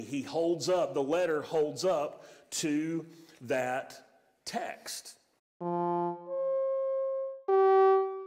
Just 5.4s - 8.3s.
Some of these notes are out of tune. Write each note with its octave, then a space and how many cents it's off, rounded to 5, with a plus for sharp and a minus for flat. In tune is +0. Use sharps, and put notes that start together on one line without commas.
F3 -10
C5 +40
G4 -35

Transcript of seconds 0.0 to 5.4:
He holds up, the letter holds up to that text.